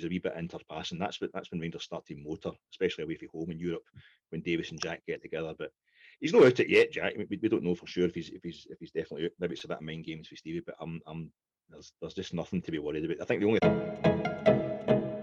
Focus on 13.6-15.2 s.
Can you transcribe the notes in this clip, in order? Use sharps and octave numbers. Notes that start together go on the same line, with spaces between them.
F2 E3 G#3 F5
F2 E3 G#3 G#5
F5
C2 B2 G#3 E5
C2 B2 G#3